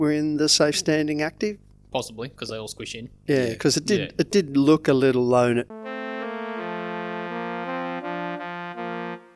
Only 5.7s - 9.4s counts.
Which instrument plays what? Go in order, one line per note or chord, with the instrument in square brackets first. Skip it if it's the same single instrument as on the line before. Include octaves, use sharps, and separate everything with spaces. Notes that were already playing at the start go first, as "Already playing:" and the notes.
Already playing: [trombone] A3
[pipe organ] C4
A#3
F3
[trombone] A#3
C4
[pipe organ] F3 [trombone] D4
[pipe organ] F3
[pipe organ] F3 [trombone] A#3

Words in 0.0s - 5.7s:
were in the safe standing active? Possibly because they all squish in. Yeah, because it did Yeah. it did look a little low.